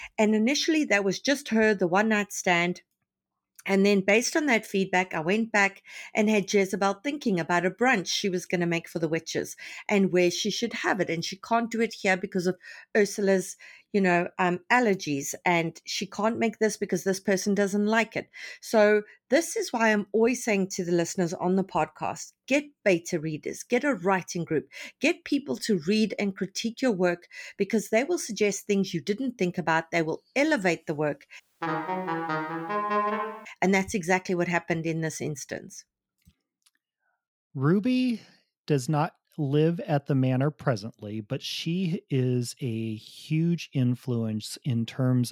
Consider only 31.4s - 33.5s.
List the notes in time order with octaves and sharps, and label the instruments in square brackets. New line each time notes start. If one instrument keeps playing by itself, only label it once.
[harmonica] E3
D#3
F#3
E3
D#3
E3
G#3
G#3
G#3
A3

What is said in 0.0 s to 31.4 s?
And initially that was just her, the one night stand. And then, based on that feedback, I went back and had Jezebel thinking about a brunch she was going to make for the witches and where she should have it. And she can't do it here because of Ursula's, you know, um, allergies. And she can't make this because this person doesn't like it. So, this is why I'm always saying to the listeners on the podcast get beta readers, get a writing group, get people to read and critique your work because they will suggest things you didn't think about. They will elevate the work.